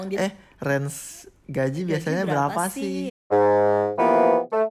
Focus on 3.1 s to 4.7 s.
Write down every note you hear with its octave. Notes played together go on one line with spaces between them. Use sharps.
G#2
C3 E3 F3 A#3 B3
A3